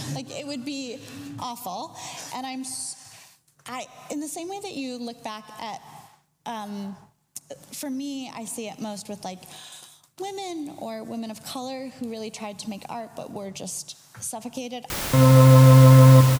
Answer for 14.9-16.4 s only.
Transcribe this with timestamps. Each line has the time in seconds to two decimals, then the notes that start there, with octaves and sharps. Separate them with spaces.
15.13 C3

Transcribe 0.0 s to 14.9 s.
Like it would be awful, and I'm. I in the same way that you look back at. Um, for me, I see it most with like women or women of color who really tried to make art but were just suffocated.